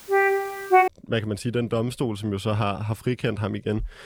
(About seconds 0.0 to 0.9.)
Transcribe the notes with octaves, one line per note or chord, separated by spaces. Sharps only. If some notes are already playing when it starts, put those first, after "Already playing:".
G4
F#4